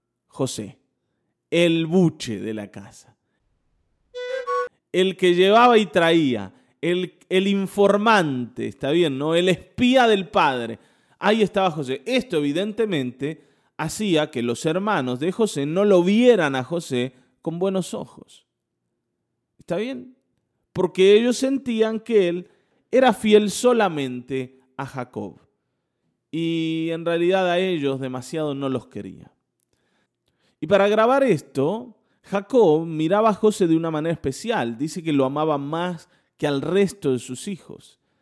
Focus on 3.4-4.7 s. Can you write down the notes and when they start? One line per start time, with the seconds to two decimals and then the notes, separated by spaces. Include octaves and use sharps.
4.14 B4
4.29 C5
4.46 B4 C#6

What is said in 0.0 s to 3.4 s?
José, el buche de la casa,